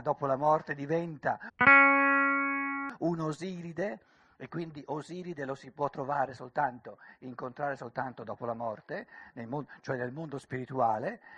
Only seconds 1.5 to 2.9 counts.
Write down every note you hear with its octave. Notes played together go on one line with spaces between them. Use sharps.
B3
C#4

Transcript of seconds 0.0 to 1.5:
dopo la morte diventa